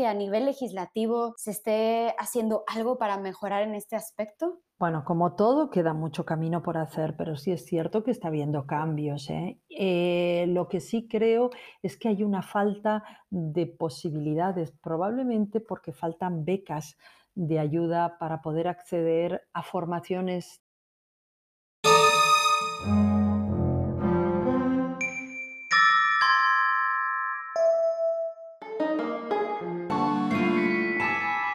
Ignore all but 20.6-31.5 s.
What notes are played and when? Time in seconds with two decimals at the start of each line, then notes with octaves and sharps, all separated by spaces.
21.84 A4 D5 A#5 D#6
22.79 F#2 G#3
23.47 F1
23.98 F3 G3
24.42 C4
25.01 D7
25.71 D6 E6 A6 A#6 D7
26.21 C6 G#6
27.56 E5
28.62 A4
28.80 D#4
28.99 A#3
29.31 G#4
29.57 F3 C7
29.90 D3 G3 A#3 D4 F#5 A5 C#6
30.31 A3 E4 F4 C7 D#7
30.57 B6 C#7
30.71 B6
31.00 G#5 A5 B5 D6 E6 A6 E7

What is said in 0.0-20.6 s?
a nivel legislativo se esté haciendo algo para mejorar en este aspecto? Bueno, como todo, queda mucho camino por hacer, pero sí es cierto que está habiendo cambios. ¿eh? Eh, lo que sí creo es que hay una falta de posibilidades, probablemente porque faltan becas de ayuda para poder acceder a formaciones